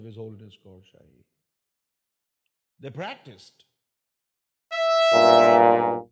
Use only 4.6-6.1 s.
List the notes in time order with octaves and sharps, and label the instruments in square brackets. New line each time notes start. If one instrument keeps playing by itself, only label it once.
[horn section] E5
[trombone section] B1 G2 A#2